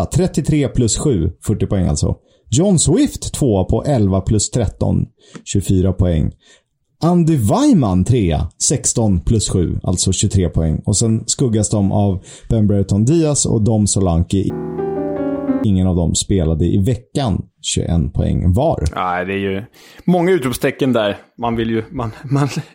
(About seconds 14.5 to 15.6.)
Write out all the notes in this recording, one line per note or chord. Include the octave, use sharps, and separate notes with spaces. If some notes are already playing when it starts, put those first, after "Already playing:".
Already playing: D#2 C#3 E3 F#4
G4
D4
C#4
C#4
C4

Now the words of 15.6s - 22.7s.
Ingen av dem spelade i veckan. 21 poäng var. Nej, det är ju många utropstecken där. Man vill ju, man, man